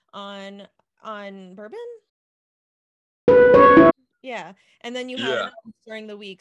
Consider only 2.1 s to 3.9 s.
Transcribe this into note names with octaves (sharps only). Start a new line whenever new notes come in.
B4
C#5
E4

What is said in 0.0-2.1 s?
on on bourbon